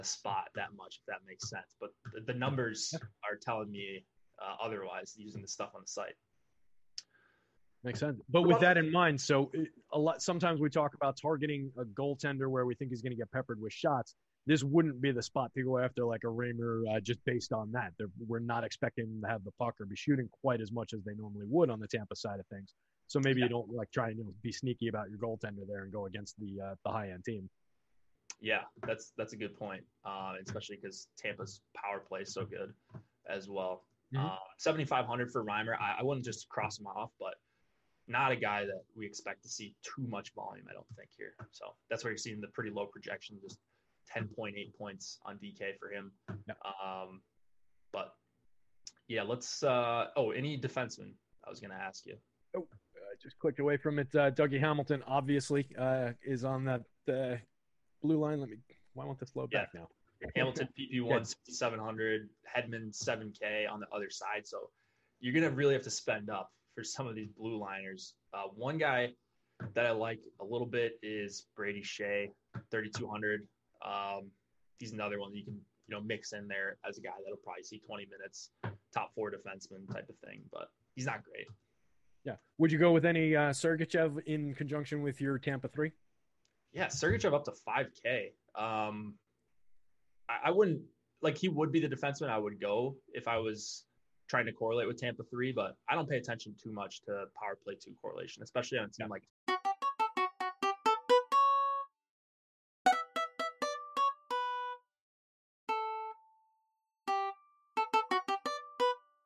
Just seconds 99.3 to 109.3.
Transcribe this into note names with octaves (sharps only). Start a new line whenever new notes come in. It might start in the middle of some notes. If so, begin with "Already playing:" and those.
F#4
G4
C#5
A4
F#4
F#4
G4
A4
B4
C#5
F#5
E5
E5
E5
D5
C#5
B4
A4
G4
A4
A4
F#4
G4
D5
B4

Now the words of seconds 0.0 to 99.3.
spot that much, if that makes sense. But the, the numbers are telling me uh, otherwise using the stuff on the site. Makes sense. But with that in mind, so a lot sometimes we talk about targeting a goaltender where we think he's going to get peppered with shots. This wouldn't be the spot to go after like a Reimer uh, just based on that. They're, we're not expecting them to have the puck or be shooting quite as much as they normally would on the Tampa side of things. So maybe yeah. you don't like try and you know, be sneaky about your goaltender there and go against the uh, the high end team. Yeah, that's that's a good point, uh, especially because Tampa's power play is so good as well. Mm-hmm. Uh, 7,500 for Reimer. I, I, wouldn't just cross him off, but not a guy that we expect to see too much volume, I don't think, here. So that's where you're seeing the pretty low projection, just 10.8 points on DK for him. Um, but yeah, let's. Uh, oh, any defenseman? I was going to ask you. Oh, I just clicked away from it. Uh, Dougie Hamilton, obviously, uh, is on that uh, blue line. Let me. Why won't this load yeah. back now? Hamilton PP one sixty seven hundred, Hedman seven K on the other side. So you're gonna really have to spend up for some of these blue liners. Uh, one guy that I like a little bit is Brady Skjei, thirty two hundred. Um, he's another one that you can you know mix in there as a guy that'll probably see twenty minutes, top four defenseman type of thing, but he's not great. Yeah. Would you go with any uh, Sergachev in conjunction with your Tampa three? Yeah, Sergachev up to five K. Um, I, I wouldn't like he would be the defenseman I would go if I was trying to correlate with Tampa three, but I don't pay attention too much to power play two correlation, especially on a team yeah. like